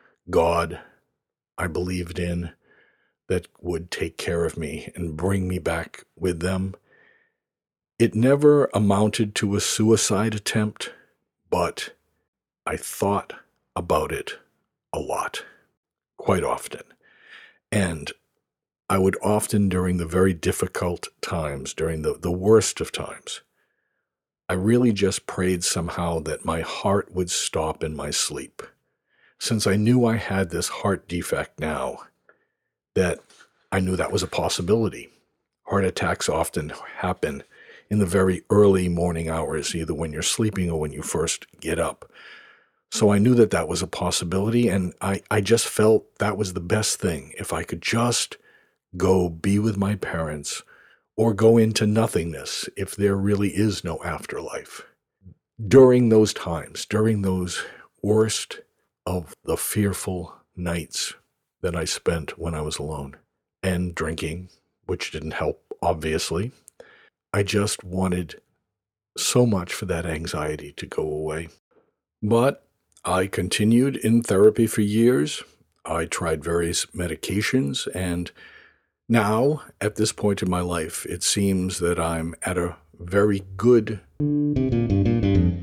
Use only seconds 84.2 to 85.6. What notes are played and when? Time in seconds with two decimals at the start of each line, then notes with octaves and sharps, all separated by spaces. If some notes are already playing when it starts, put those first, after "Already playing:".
Already playing: D3
84.56 C3
84.72 A#2
84.90 G2
85.06 A#2
85.23 G2
85.35 F2